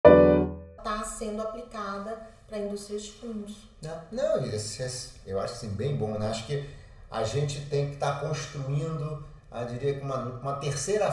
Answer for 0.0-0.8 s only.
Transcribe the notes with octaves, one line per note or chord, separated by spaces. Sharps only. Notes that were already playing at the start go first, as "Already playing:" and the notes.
E2 D3 F#3 B4 D5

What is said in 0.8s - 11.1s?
está sendo aplicada para a indústria de fundos. Não, não isso é, eu acho assim, bem bom, né? Acho que a gente tem que estar construindo, eu diria uma, uma terceira